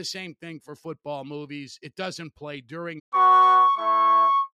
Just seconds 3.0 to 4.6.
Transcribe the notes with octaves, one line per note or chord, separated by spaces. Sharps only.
B3 F#4 C#6
A3 E4 C#6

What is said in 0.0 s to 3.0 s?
same thing for football movies. It doesn't play during